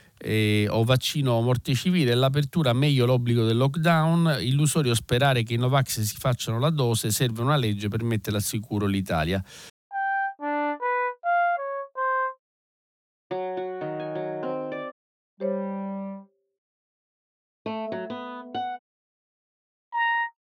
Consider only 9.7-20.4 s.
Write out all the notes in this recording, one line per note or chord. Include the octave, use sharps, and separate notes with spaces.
G5
D4
B4
F5
C#5
C5
F#3
F#4
D#3
G#5
F#3
C4
D5
G3 G4 C5 C#5
A3
F#3
B3
F#5
A#5